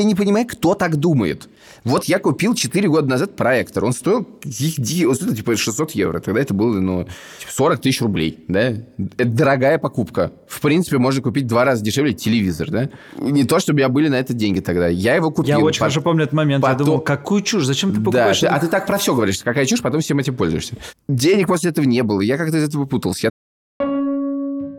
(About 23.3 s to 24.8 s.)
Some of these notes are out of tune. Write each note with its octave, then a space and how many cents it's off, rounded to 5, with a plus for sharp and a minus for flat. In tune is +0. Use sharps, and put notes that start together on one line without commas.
C#4 +0 C#5 +20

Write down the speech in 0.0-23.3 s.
я не понимаю, кто так думает. Вот я купил 4 года назад проектор. Он стоил, он стоил типа 600 евро. Тогда это было, ну, типа 40 тысяч рублей, да? Это дорогая покупка. В принципе, можно купить два раза дешевле телевизор, да? Не то, чтобы у меня были на это деньги тогда. Я его купил. Я очень По- хорошо помню этот момент. Я потом- думал, какую чушь, зачем ты Да, покупаешь? ты- это? а ты так про все говоришь. Какая чушь, потом всем этим пользуешься. Денег после этого не было. Я как-то из этого путался. Я